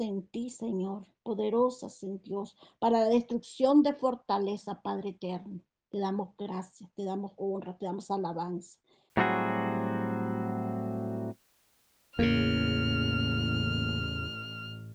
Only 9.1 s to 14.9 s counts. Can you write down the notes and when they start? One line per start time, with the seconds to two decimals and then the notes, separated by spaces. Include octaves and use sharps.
9.17 A2 F#3 G3 C4 F#4 G#4
12.19 A1 E2 C#3 A#3 F6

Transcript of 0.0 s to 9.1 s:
en ti, Señor, poderosas en Dios, para la destrucción de fortaleza, Padre eterno. Te damos gracias, te damos honra, te damos alabanza.